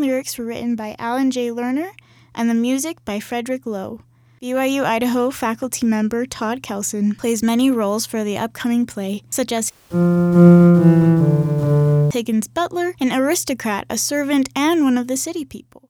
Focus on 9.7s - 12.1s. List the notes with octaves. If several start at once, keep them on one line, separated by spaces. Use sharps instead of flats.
F3
F3
E3
D3
D3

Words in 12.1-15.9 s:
Higgins' butler, an aristocrat, a servant, and one of the city people.